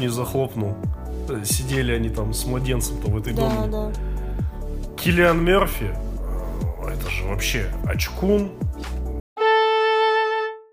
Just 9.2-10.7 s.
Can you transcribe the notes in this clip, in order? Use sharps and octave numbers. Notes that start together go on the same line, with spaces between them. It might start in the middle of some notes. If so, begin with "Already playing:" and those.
A4 A5